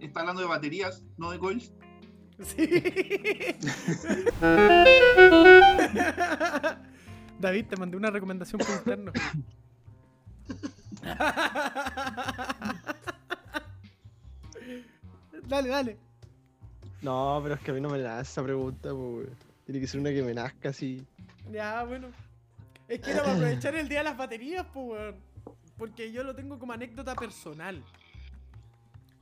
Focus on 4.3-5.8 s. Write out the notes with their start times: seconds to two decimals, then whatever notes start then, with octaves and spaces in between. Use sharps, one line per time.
4.42 E3
4.57 G#3
4.69 F4
4.85 C5
5.00 B4
5.16 F#4
5.31 E4
5.44 F#4
5.61 G5